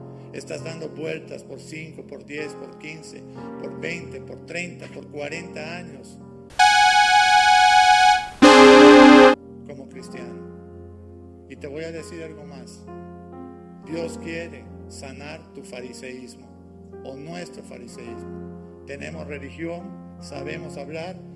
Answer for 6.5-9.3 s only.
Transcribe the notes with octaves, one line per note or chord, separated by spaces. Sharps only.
F#5 G#5
C4 D4 G#4 C5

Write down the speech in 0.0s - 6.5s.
Estás dando vueltas por 5, por 10, por 15, por 20, por 30, por 40 años